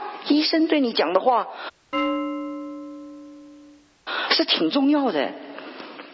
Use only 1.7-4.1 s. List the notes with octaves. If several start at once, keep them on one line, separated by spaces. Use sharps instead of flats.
D4 C#5 C6 E6 C7 F7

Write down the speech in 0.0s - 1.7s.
医生对你讲的话